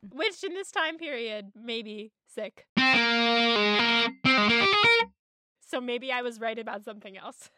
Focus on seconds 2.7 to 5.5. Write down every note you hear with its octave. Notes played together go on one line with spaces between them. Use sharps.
C4
A#3
G#3
A#3
C4
G#3
A#3
G4
G#4
A#4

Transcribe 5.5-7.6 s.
So maybe I was right about something else.